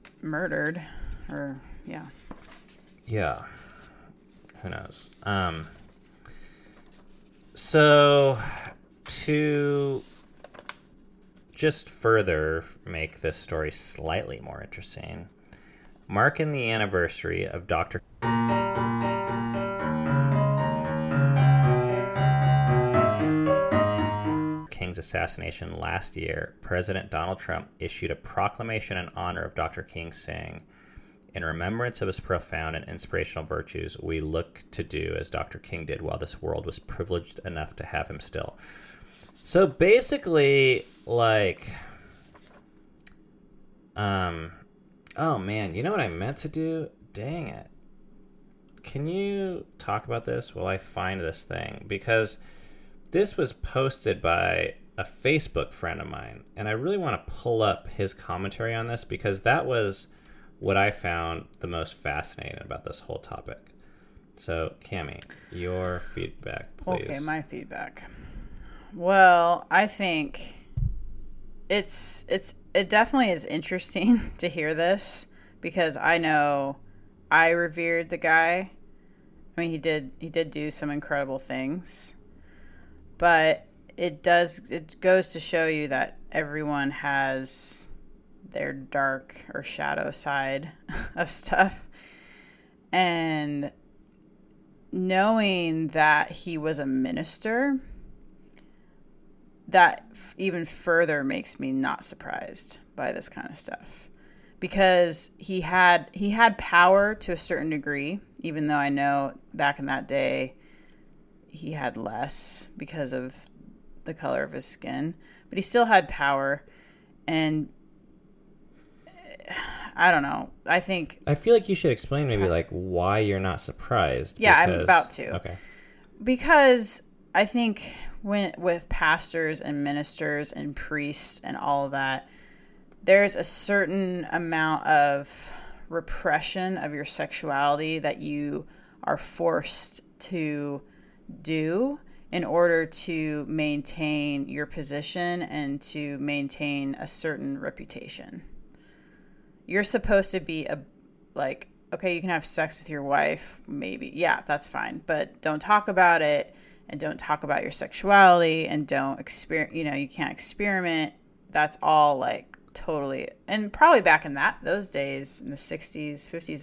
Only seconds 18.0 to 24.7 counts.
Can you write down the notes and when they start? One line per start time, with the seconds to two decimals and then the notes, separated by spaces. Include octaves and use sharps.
18.22 A#2 A#5
18.48 G3 A#5
18.75 A#2 B5
19.01 G3 A#5
19.27 A#2
19.54 G3
19.79 D#2 B5
20.06 C#3 B5
20.32 G#3 B5
20.58 D#2 A#5
20.85 D#2
21.11 C#3
21.36 C#2 G5
21.63 B2
21.89 G3
22.15 C#2
22.41 C#2
22.67 B2
22.94 G#2 E5
23.19 D#3
23.46 G3 C#5
23.72 G#2 D#5
23.98 G#2 A#5
24.25 D#3 B5